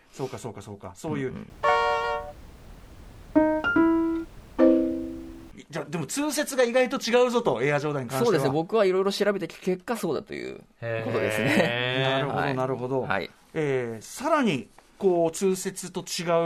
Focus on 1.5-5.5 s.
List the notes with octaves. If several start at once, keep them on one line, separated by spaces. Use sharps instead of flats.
A#4 D5 F#5 C#6
D#4
F6
E4
C4 E4 B4 C5 D#5